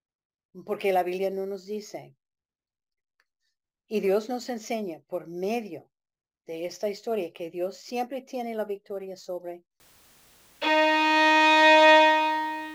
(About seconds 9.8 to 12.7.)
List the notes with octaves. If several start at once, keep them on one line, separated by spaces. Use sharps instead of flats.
D#4 D#5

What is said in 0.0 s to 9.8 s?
porque la Biblia no nos dice. Y Dios nos enseña por medio de esta historia que Dios siempre tiene la victoria sobre